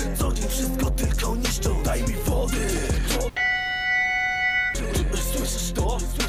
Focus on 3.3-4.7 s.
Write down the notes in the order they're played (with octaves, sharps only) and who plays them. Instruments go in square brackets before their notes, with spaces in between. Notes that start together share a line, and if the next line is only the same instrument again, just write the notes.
[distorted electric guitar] F#5 [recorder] B6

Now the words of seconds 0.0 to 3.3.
co dzień wszystko tylko niszczą. Daj mi wody,